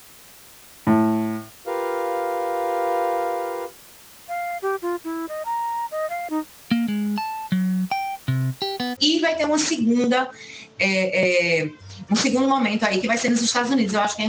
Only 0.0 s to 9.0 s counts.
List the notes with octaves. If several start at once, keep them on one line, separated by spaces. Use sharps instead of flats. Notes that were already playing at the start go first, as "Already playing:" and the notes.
A2
F4 G4 A#4 B4 F5
F5
G4
F4
E4
D#5
A#5
D#5
F5
D#4
A#3
G#3
A5
F#3
G5
C3
G4
B3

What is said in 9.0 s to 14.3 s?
E vai ter uma segunda, é, é, um segundo momento aí que vai ser nos Estados Unidos, eu acho que é em